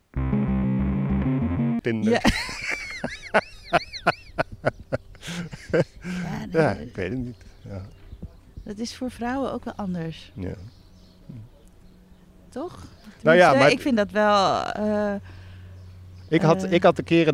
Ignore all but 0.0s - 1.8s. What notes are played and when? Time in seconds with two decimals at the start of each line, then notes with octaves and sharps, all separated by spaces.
0.16 C2
0.32 C3 G#3
0.48 C2 G3
0.63 C3
0.79 C#2
0.95 C#3
1.10 C#2 G3
1.25 C#3 C4
1.41 F2 A#3
1.50 C4
1.57 C#3 A#3